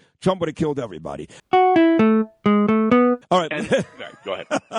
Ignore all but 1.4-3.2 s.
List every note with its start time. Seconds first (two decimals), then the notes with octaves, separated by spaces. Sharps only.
1.53 F#4
1.76 E4
1.99 A3
2.46 G#3
2.69 A3
2.91 B3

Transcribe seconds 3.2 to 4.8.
All right. And, right, go ahead.